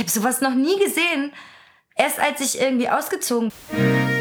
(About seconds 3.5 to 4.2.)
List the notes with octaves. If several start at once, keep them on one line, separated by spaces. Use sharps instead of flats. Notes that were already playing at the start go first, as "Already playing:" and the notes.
C3 G3 A#3 D#4 A#4